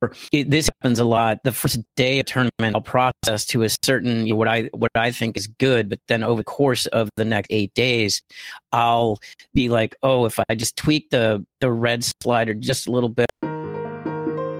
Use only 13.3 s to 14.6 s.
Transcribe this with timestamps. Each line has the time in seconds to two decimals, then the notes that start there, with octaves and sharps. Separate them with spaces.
13.43 D#3 A#4
13.64 G#2
13.74 A#4
13.85 A#3
14.06 D#3 A#4
14.27 D#3
14.37 C5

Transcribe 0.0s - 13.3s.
it, this happens a lot. The first day of tournament, I'll process to a certain you know, what I what I think is good, but then over the course of the next eight days, I'll be like, oh, if I just tweak the the red slider just a little bit,